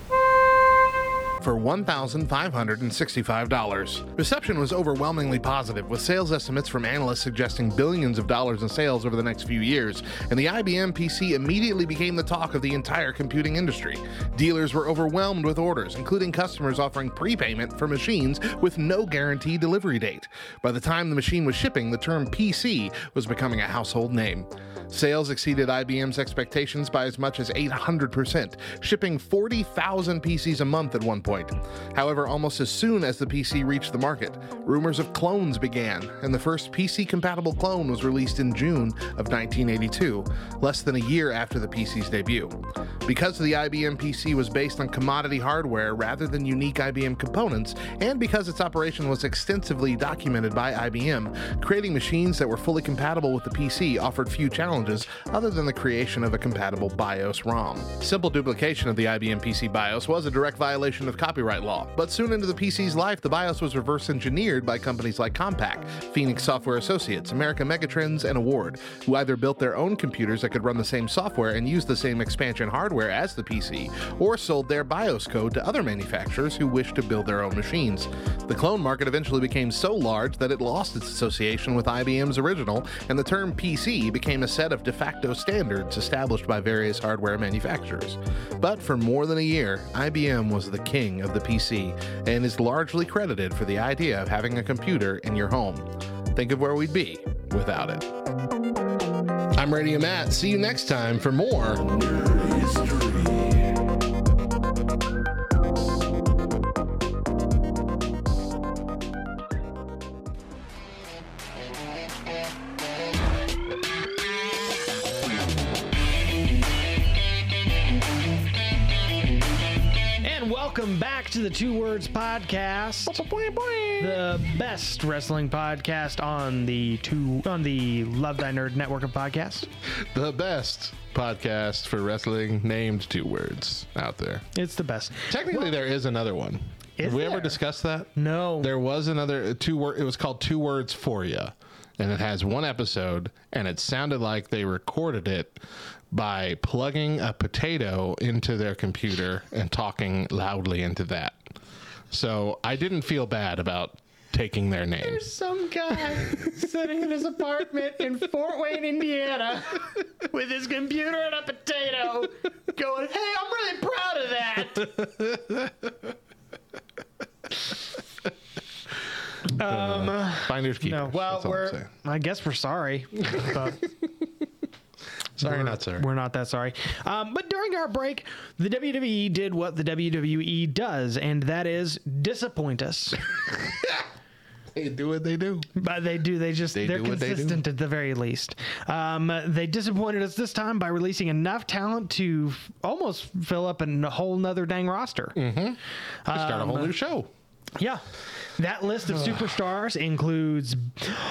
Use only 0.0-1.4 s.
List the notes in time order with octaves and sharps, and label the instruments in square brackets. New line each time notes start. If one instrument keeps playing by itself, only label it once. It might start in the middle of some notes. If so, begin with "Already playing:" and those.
[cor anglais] C5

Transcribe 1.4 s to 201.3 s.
for $1,565. Reception was overwhelmingly positive, with sales estimates from analysts suggesting billions of dollars in sales over the next few years, and the IBM PC immediately became the talk of the entire computing industry. Dealers were overwhelmed with orders, including customers offering prepayment for machines with no guaranteed delivery date. By the time the machine was shipping, the term PC was becoming a household name. Sales exceeded IBM's expectations by as much as 800%, shipping 40,000 PCs a month at one point. However, almost as soon as the PC reached the market, rumors of clones began, and the first PC compatible clone was released in June of 1982, less than a year after the PC's debut. Because the IBM PC was based on commodity hardware rather than unique IBM components, and because its operation was extensively documented by IBM, creating machines that were fully compatible with the PC offered few challenges other than the creation of a compatible BIOS ROM. Simple duplication of the IBM PC BIOS was a direct violation of copyright law, but soon into the PC's life, the BIOS was reverse engineered by companies like Compaq, Phoenix Software Associates, American Megatrends, and Award, who either built their own computers that could run the same software and use the same expansion hardware as the PC, or sold their BIOS code to other manufacturers who wished to build their own machines. The clone market eventually became so large that it lost its association with IBM's original, and the term PC became a set of de facto standards established by various hardware manufacturers. But for more than a year, IBM was the king of the PC and is largely credited for the idea of having a computer in your home. Think of where we'd be without it. I'm Radio Matt. See you next time for more. Back to the Two Words Podcast, the best wrestling podcast on the two on the Love Thy Nerd network of podcasts. The best podcast for wrestling named two words out there. It's the best. Technically, there is another one. Is Have we ever discussed that? No, There was another uh, two word. It was called Two Words for You, and it has one episode, and it sounded like they recorded it by plugging a potato into their computer and talking loudly into that. So I didn't feel bad about taking their name. There's some guy sitting in his apartment in Fort Wayne, Indiana, with his computer and a potato, going, "Hey, I'm really proud of that." um. Finders keepers. No, well, we're. I guess we're sorry. But sorry, we're- not sorry. We're not that sorry. Um, but during our break, the WWE did what the WWE does, and that is disappoint us. They do what they do. But they do. They just They are do what they do. consistent at the very least. Um, they disappointed us this time by releasing enough talent to f- almost fill up a whole nother dang roster. Mm. Start a Um, whole new show. Yeah. That list of superstars includes